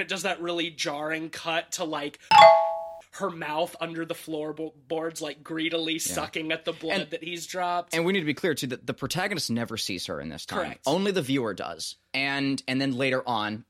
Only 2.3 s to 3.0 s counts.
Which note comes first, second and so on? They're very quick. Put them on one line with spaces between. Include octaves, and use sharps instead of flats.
A5 G#5 C#6 E5